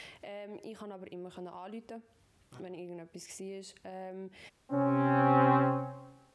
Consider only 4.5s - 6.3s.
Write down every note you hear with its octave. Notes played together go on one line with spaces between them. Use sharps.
C3 C4 C#4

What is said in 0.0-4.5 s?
Ähm, ich konnte aber immer anrufen wenn irgendetwas war. Ähm,